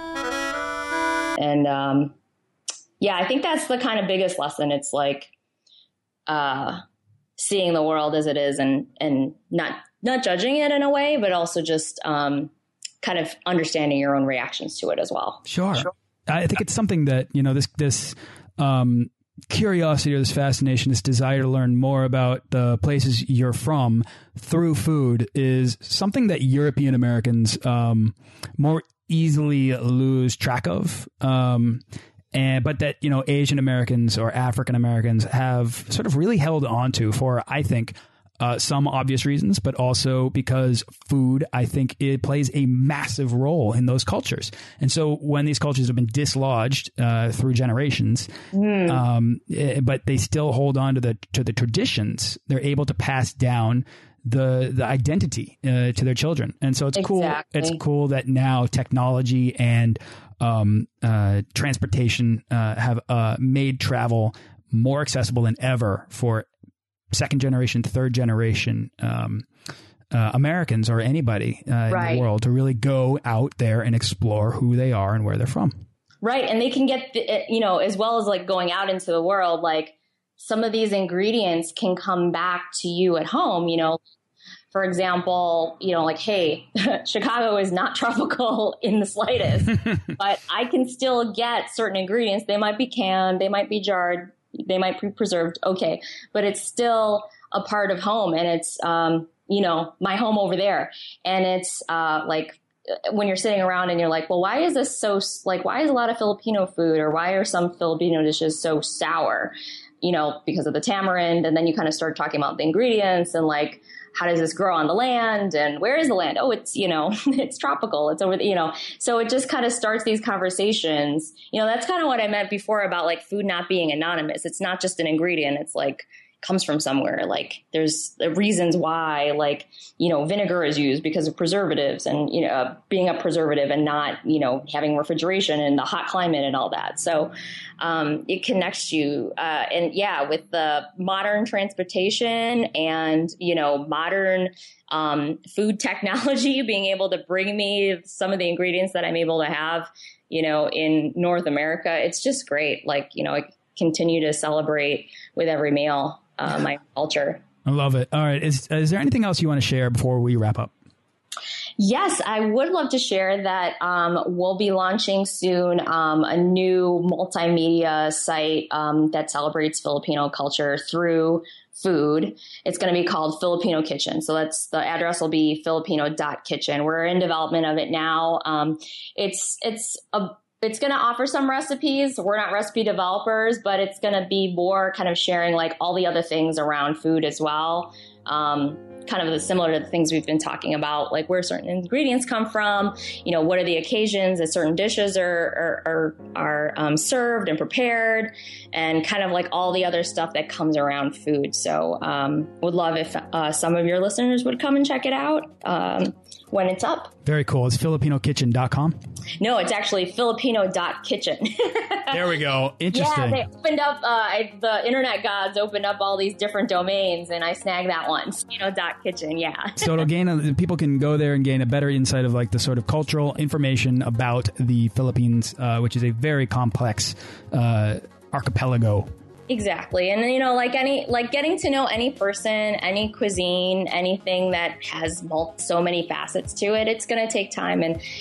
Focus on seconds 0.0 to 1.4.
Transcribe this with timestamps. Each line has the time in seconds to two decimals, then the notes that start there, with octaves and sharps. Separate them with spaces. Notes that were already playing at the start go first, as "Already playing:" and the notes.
Already playing: E4
0.15 C#4 E5
0.23 B3
0.31 C#4
0.53 D4 B4
0.91 E4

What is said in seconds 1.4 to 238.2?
And, um, yeah, I think that's the kind of biggest lesson. It's like, uh, seeing the world as it is and and not not judging it in a way, but also just um, kind of understanding your own reactions to it as well. Sure. sure. I think it's something that you know this this um, curiosity or this fascination, this desire to learn more about the places you're from through food is something that European Americans um, more easily lose track of. Um, and but that you know Asian Americans or African Americans have sort of really held onto for I think uh, some obvious reasons, but also because food, I think it plays a massive role in those cultures. And so when these cultures have been dislodged uh, through generations, mm. um, eh, but they still hold on to the to the traditions, they're able to pass down the the identity uh, to their children. And so it's exactly. cool. It's cool that now technology and um, uh, transportation uh, have uh, made travel more accessible than ever for second generation, third generation um, uh, Americans or anybody uh, right. in the world to really go out there and explore who they are and where they're from. Right, and they can get the, you know as well as like going out into the world, like some of these ingredients can come back to you at home. You know, for example, you know, like, hey, Chicago is not tropical in the slightest, but I can still get certain ingredients. They might be canned, they might be jarred, they might be preserved. Okay. But it's still a part of home and it's, um, you know, my home over there. And it's, uh, like, when you're sitting around and you're like, well, why is this so, like, why is a lot of Filipino food or why are some Filipino dishes so sour? You know, because of the tamarind. And then you kind of start talking about the ingredients and like, how does this grow on the land and where is the land? Oh, it's, you know, it's tropical. It's over the, you know, so it just kind of starts these conversations. You know, that's kind of what I meant before about like food not being anonymous. It's not just an ingredient. It's like, comes from somewhere. Like there's reasons why, like, you know, vinegar is used because of preservatives and, you know, being a preservative and not, you know, having refrigeration and the hot climate and all that. So, um, it connects you. Uh, and yeah, with the modern transportation and, you know, modern, um, food technology being able to bring me some of the ingredients that I'm able to have, you know, in North America, it's just great. Like, you know, I continue to celebrate with every meal uh, my culture. I love it. All right. Is, is there anything else you want to share before we wrap up? Yes, I would love to share that um, we'll be launching soon um, a new multimedia site um, that celebrates Filipino culture through food. It's going to be called Filipino Kitchen. So that's the address will be filipino.kitchen. We're in development of it now. Um, it's it's a it's going to offer some recipes. We're not recipe developers, but it's going to be more kind of sharing like all the other things around food as well. Um, kind of similar to the things we've been talking about, like where certain ingredients come from, you know, what are the occasions that certain dishes are are are, are um, served and prepared, and kind of like all the other stuff that comes around food. So, um, would love if uh, some of your listeners would come and check it out. Um, when it's up. Very cool. It's FilipinoKitchen.com? No, it's actually Filipino.kitchen. there we go. Interesting. Yeah, they opened up, uh, I, the internet gods opened up all these different domains and I snagged that one. Filipino.kitchen, yeah. so it'll gain, a, people can go there and gain a better insight of like the sort of cultural information about the Philippines, uh, which is a very complex uh, archipelago Exactly. And you know, like any like getting to know any person, any cuisine, anything that has so many facets to it, it's going to take time and